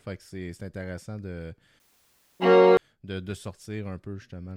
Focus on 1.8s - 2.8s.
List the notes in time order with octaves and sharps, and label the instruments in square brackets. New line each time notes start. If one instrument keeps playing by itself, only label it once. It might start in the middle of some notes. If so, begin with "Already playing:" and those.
[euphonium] F#3 [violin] A#3 C#4